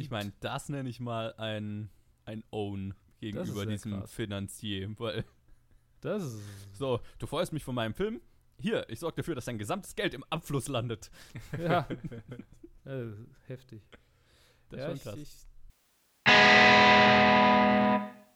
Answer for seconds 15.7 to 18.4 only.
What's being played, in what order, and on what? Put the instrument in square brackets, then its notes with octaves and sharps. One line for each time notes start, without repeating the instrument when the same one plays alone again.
[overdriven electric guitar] G#3 B3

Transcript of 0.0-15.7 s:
Ich meine, das nenne ich mal ein, ein Own gegenüber diesem krass. Finanzier, weil, Das ist so, du freust mich von meinem Film, hier, ich sorge dafür, dass dein gesamtes Geld im Abfluss landet. ja äh, heftig. Das ja, ist schon krass. Ich, ich,